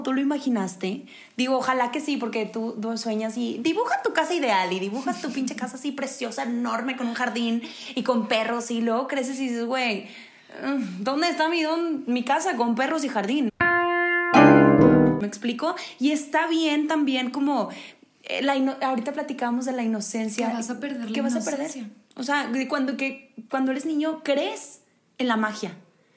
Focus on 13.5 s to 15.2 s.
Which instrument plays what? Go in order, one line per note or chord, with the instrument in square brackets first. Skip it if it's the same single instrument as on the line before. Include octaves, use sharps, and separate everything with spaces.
[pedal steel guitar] F4
[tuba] C#2 [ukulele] D4 E4 G#5 [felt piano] G5
[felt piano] C2 B3 [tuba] D#3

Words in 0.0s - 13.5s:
tú lo imaginaste. Digo, ojalá que sí, porque tú, tú sueñas y dibuja tu casa ideal y dibujas tu pinche casa así preciosa, enorme, con un jardín y con perros. Y luego creces y dices, güey, mm, ¿dónde está mi, don- mi casa con perros y jardín?